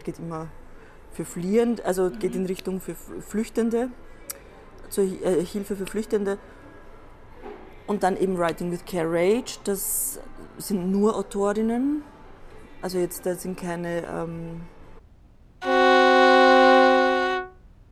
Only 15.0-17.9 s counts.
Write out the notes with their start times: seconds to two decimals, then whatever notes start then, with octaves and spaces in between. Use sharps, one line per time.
15.67 C4 F#4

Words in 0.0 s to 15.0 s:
geht immer für Fliehend, also geht in Richtung für Flüchtende, zur äh, Hilfe für Flüchtende. Und dann eben Writing with Care Rage, das sind nur Autorinnen. Also jetzt, da sind keine ähm,